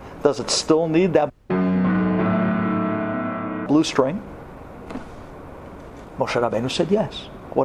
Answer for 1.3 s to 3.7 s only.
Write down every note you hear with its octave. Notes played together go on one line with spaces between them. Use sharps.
F#2 F#3
B3
G#2
A4
A2 F#3
F#3
D#4
F#3
B3
D#4